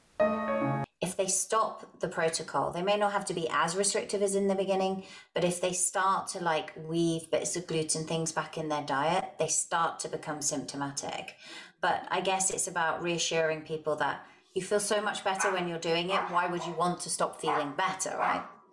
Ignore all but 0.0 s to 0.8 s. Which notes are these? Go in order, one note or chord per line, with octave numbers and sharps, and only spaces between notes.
A3 D#5
C#5
C#3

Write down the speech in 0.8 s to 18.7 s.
if they stop the protocol they may not have to be as restrictive as in the beginning but if they start to like weave bits of gluten things back in their diet they start to become symptomatic but i guess it's about reassuring people that you feel so much better when you're doing it why would you want to stop feeling better right